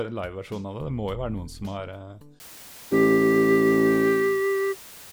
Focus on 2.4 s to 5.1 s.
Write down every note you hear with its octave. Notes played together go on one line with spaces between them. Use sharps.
A1 G4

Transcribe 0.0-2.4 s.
å høre en liveversjon av det. Det må jo være noen som har,